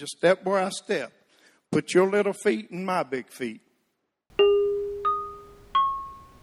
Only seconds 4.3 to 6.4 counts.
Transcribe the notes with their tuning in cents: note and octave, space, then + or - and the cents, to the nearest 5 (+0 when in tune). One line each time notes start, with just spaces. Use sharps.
G#4 -40
D#6 -10
C#6 -30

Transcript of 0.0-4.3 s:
Just step where I step. Put your little feet in my big feet.